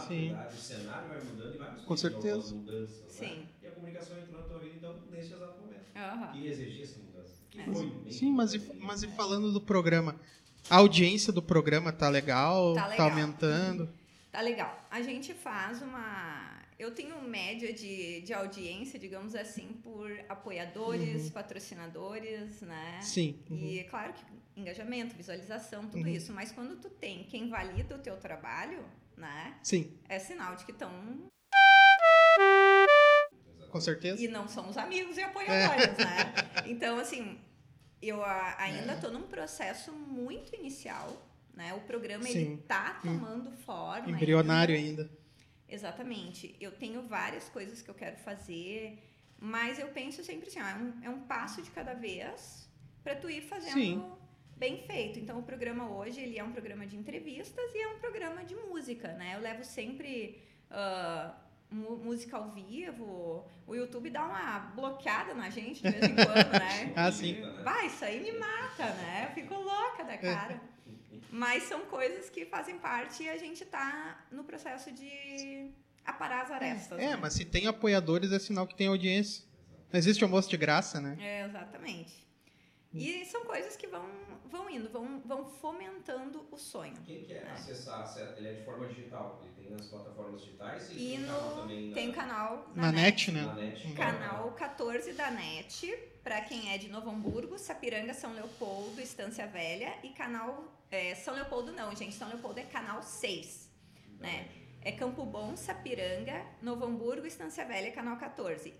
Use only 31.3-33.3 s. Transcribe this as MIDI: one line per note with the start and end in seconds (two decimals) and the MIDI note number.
31.55 31.94 79
32.02 32.34 76
32.38 32.86 67
32.87 33.22 74